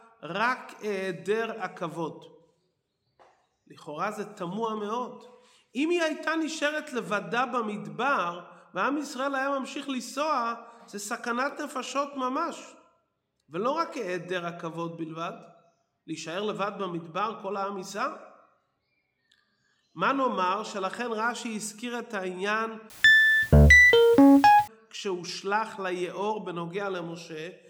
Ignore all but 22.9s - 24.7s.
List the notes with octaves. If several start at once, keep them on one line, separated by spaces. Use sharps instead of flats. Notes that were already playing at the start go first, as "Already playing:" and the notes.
A6
D2
B6
A#4
C#4
G#5